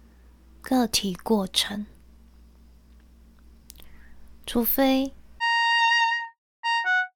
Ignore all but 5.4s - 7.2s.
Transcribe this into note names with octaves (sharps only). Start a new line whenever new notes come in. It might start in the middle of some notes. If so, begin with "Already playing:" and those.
Already playing: A#5
A#5
F#5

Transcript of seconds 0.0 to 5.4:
个体过程，除非